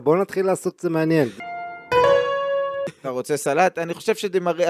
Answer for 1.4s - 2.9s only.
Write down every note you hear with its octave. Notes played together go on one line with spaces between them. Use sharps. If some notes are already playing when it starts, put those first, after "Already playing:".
Already playing: F5
B4
C#5